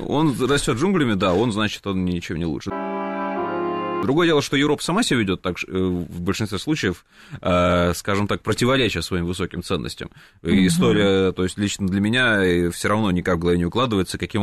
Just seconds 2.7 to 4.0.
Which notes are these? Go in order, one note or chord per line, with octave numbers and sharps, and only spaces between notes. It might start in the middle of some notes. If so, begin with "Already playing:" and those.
Already playing: G3 C#4 E4 G4
G#2 F3 C4 F4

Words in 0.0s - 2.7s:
Он растет джунглями, да, он, значит, он ничем не лучше.